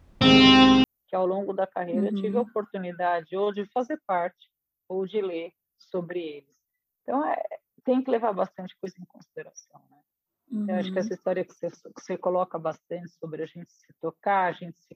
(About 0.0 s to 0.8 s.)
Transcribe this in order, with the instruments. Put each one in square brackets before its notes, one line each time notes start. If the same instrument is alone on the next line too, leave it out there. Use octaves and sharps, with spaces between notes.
[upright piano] C2 C3 D#3 G#3 [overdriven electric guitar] C4